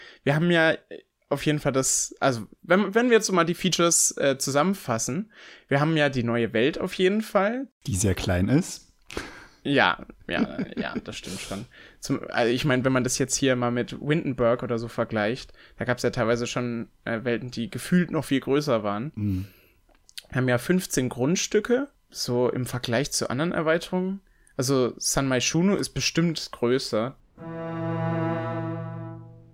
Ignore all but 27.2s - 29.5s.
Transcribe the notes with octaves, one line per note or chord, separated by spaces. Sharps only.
A#2 E3